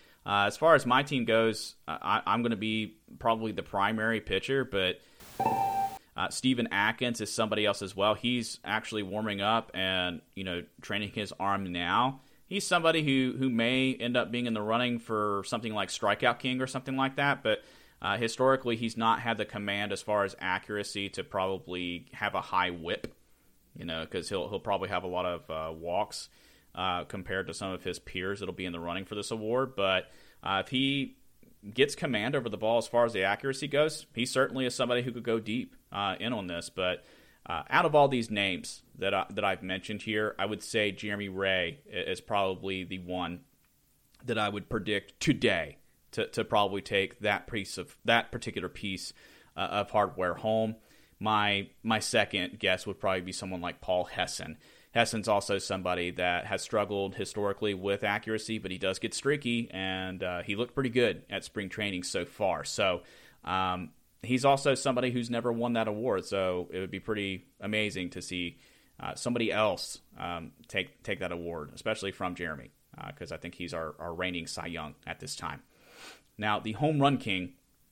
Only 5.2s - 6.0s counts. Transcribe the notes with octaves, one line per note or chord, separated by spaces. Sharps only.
G5
A5
G5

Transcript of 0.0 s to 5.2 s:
Uh, as far as my team goes, I, am going to be probably the primary pitcher, but